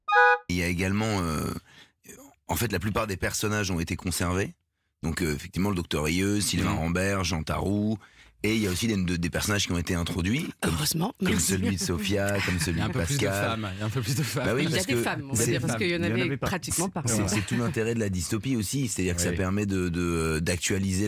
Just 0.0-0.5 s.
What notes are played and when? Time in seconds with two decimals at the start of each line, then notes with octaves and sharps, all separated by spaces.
0.09 D#6
0.12 G#5
0.16 B4